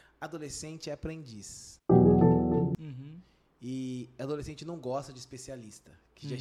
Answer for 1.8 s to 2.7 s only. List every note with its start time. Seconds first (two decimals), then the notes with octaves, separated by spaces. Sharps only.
1.89 E2 B2 F#3 G4
2.05 G#4
2.21 E2 B2 F#3 A4
2.52 A4
2.54 C#3 F3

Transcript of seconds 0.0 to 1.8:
adolescente é aprendiz.